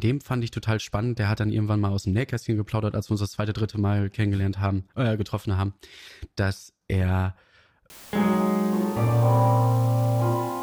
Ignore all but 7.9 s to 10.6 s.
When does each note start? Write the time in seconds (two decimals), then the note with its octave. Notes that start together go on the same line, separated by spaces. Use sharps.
8.13 F#3 G#3 A#3 D#4 G#4
8.73 F4 A4 C#5
8.96 A#2 C#4 D5 F#5
9.21 G3 C4 A#4
10.18 F4 G#5 B5